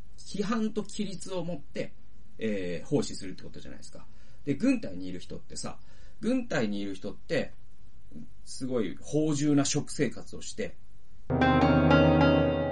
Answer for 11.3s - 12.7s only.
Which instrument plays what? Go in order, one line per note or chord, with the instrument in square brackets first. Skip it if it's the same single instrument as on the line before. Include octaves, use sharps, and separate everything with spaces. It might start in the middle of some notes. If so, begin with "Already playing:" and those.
Already playing: [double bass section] E2 C3 D#3
[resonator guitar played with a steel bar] C4
C#4
C#4
C#4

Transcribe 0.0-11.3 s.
規範と規律を持って、えー、奉仕するってことじゃないですか。で、軍隊にいる人ってさ、軍隊にいる人って、すごい芳醇な食生活をして、